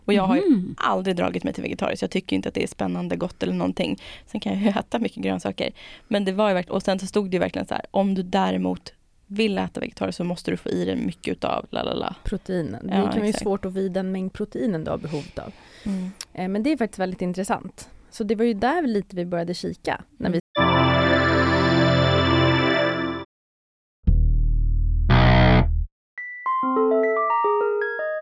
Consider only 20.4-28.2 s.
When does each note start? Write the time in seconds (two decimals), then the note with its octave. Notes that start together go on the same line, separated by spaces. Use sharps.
20.55 F2 C3 E4 D5 A6
24.07 D#1
25.10 B1
26.18 B6
26.46 C6
26.63 C4
26.76 A4
26.91 E5
27.03 B6
27.17 D6
27.30 A#5
27.44 G#4
27.61 A#4
27.82 G#6
27.99 D#5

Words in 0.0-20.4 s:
Och jag har ju Mhm. aldrig dragit mig till vegetariskt. Jag tycker inte att det är spännande, gott eller någonting. Sen kan jag ju äta mycket grönsaker. Men det var ju verkligen, och sen så stod det ju verkligen så här, om du däremot vill äta vegetariskt så måste du få i dig mycket utav la la la. Proteinen. Det Ja, kan ju exakt. svårt att få i den mängd proteinen du har behov av. Mm. Eh, Men det är faktiskt väldigt intressant. Så det var ju där lite vi började kika när vi Mm.